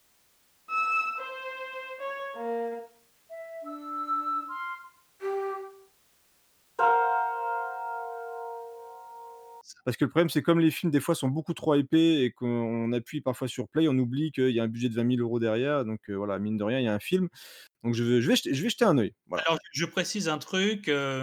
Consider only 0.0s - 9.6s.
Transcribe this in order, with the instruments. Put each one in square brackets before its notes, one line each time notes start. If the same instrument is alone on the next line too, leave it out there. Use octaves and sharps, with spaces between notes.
[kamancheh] E6
C5
C#5
A#3
[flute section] E5
D4 E6
C6 F6
[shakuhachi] G4
[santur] A#4 C5 F5 F#5